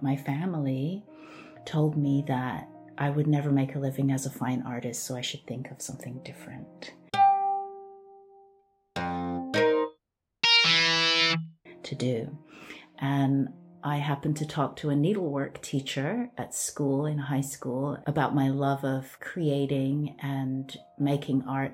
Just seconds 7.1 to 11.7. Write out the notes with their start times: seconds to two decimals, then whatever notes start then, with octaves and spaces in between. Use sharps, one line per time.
7.14 G4
8.96 F2
9.54 D#4 A#4 C5
10.44 A#4
10.64 E3